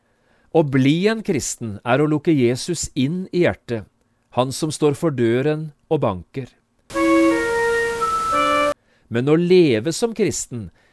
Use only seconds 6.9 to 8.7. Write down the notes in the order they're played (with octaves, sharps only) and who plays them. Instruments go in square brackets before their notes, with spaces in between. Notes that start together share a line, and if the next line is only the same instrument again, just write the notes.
[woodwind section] E4 C#5
A#4
[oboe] E6
[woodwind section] D4 C5 D5